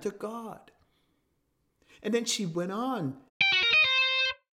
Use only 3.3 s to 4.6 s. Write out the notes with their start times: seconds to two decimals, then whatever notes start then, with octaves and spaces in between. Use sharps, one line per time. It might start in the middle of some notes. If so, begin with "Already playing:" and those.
3.42 G5
3.52 F#4
3.63 A#4
3.74 D#5
3.84 C5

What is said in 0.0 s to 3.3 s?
to God. And then she went on